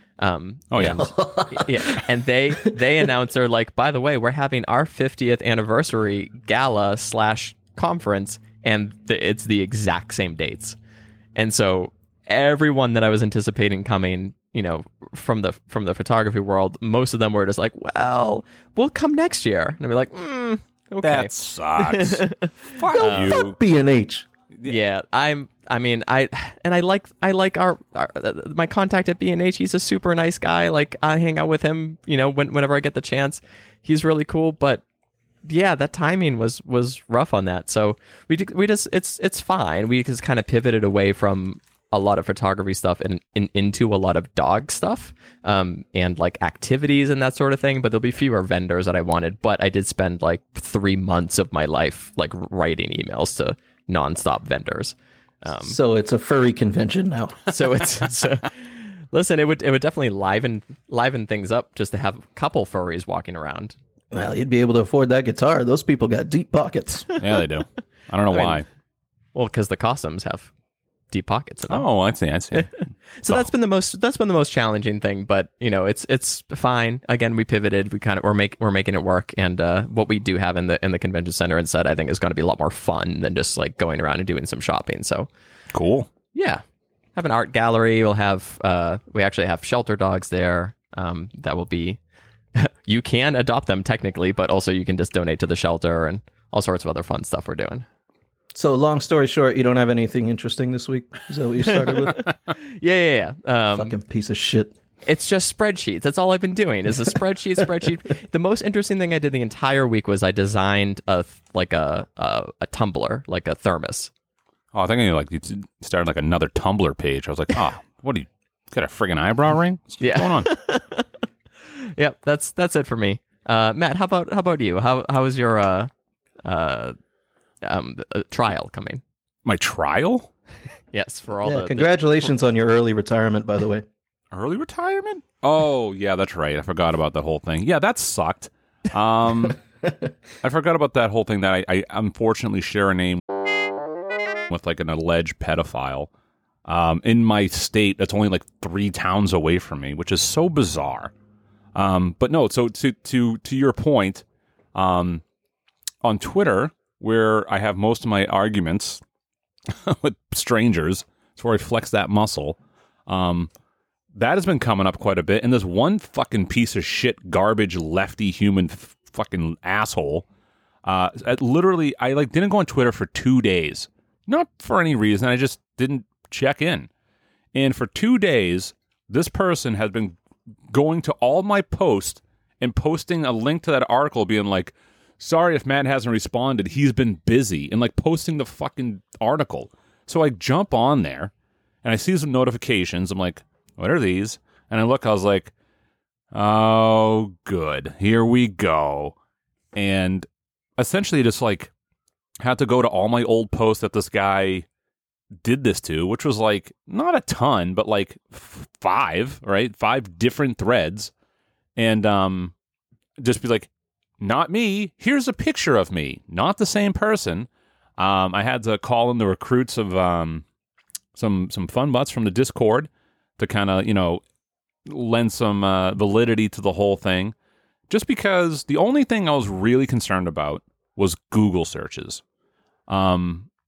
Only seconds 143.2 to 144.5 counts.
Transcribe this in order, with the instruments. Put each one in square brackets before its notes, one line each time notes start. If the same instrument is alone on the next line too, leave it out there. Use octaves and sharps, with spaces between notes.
[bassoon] G2
[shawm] G#4
[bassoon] D3
D#3
F3
G3
[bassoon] G#3 [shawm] B4
[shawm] G#4
[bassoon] G#3 [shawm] G4
[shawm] F4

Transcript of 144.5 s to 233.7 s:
with like an alleged pedophile. Um, in my state, that's only like three towns away from me, which is so bizarre. Um, but no, so to to to your point, um, on Twitter, where I have most of my arguments with strangers, it's where I flex that muscle. Um, that has been coming up quite a bit. And this one fucking piece of shit, garbage, lefty human f- fucking asshole. Uh, literally, I like didn't go on Twitter for two days, not for any reason. I just didn't check in. And for two days, this person has been going to all my posts and posting a link to that article, being like, "Sorry if Matt hasn't responded. He's been busy," and like posting the fucking article. So I jump on there and I see some notifications. I'm like, what are these? And I look, I was like, oh, good. Here we go. And essentially just like had to go to all my old posts that this guy did this to, which was like not a ton, but like five, right? Five different threads. And um just be like, not me. Here's a picture of me, not the same person. Um, I had to call in the recruits of um, some some fun butts from the Discord to kind of you know lend some uh, validity to the whole thing. Just because the only thing I was really concerned about was Google searches. Um,